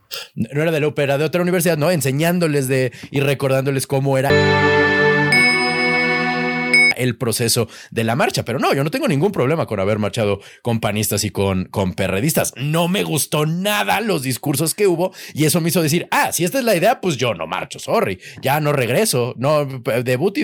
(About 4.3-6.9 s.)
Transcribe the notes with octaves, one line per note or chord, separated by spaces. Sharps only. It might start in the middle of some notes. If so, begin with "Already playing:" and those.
Already playing: G2 D3 G3 D4 A4 A6
E3 B3 F#4 C#7
C#7